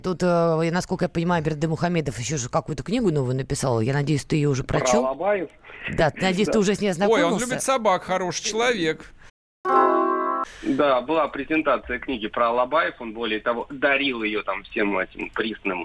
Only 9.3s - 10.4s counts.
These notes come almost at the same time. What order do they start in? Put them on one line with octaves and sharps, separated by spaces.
F#4 C4 G#3 E4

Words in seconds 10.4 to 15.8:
Да, была презентация книги про Алабаев, он более того дарил ее там всем этим присным